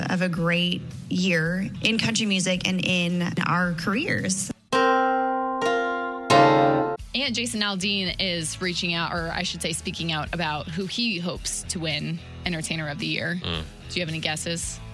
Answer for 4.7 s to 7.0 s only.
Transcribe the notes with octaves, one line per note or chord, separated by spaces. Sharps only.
C4 A#4
F4 A#4
D#2 C#3 G3 F4 A4 A#5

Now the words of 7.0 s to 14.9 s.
And Jason Aldean is reaching out, or I should say, speaking out about who he hopes to win Entertainer of the Year. Do you have any guesses?